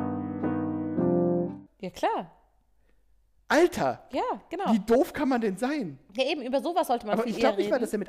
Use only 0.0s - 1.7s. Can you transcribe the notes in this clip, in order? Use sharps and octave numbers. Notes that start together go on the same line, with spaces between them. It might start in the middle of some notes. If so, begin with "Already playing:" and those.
Already playing: G2 D#3 B3 D#4
G2 D#3 B3 D#4
F2 C3 F3 G3 D4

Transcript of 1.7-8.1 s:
Ja, klar. Alter! Ja, genau. Wie doof kann man denn sein? Ja, eben, über sowas sollte man Aber viel ich glaube nicht mal, dass er mit